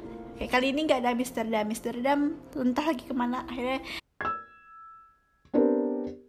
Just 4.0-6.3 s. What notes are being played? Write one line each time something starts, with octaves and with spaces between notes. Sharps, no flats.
E6 G#6
B3 C4 D4 G4 A#4 C5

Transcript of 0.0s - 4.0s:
Kayak kali ini nggak ada Mister Dam. Mister Dam entah lagi ke mana. Akhirnya